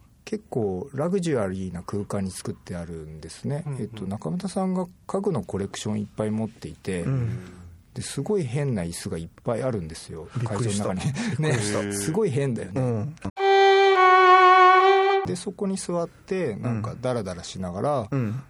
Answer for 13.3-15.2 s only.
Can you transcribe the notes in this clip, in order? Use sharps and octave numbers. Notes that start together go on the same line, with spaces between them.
G4
F#4
G4